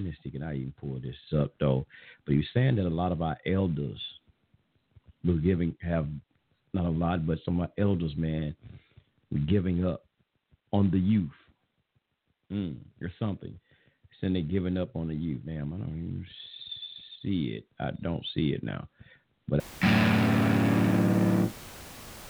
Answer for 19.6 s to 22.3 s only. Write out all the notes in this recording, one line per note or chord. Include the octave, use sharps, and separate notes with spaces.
F#2 A2